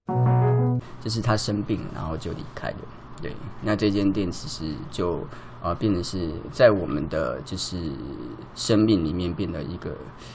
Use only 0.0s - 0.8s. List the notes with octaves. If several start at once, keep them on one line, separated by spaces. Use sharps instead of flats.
B2 F#3
F#3
G#4
B3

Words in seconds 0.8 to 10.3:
就是他生病，然后就离开了。对，那这间店其实就啊、呃、变成是在我们的就是生命里面变得一个